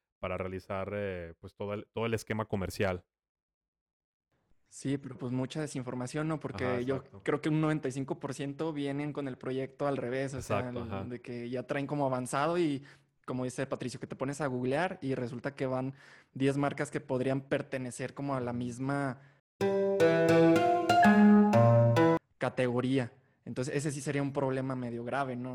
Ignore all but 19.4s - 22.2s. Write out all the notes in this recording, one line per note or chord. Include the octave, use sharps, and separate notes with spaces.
G3
E3
E3
F4
F5
G#3
A#2
E3